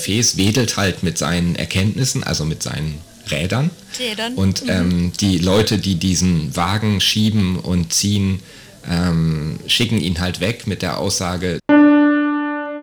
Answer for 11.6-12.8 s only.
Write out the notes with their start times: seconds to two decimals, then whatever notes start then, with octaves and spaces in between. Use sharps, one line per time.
11.69 D4